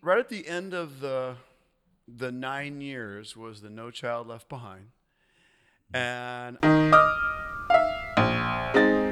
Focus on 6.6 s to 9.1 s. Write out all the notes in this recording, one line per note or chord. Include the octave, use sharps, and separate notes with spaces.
D#3 D#4
D#5 D6 D#6 F6
E5 F5
A#1
G#3 C4 D#4 A6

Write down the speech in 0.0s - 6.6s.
right at the end of the the nine years was the No Child Left Behind, and